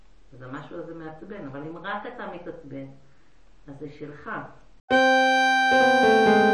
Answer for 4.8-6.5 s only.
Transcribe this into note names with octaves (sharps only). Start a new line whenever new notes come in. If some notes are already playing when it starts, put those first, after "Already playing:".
C4 G5
C4
B3
A3
G#3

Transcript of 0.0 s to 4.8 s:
אז המשהו הזה מעצבן, אבל אם רק אתה מתעצבן, אז זה שלך.